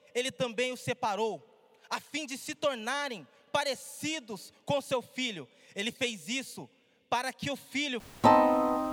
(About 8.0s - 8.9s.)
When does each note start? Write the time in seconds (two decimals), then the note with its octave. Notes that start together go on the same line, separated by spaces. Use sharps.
8.24 B3 C4 D#4 D#5 A5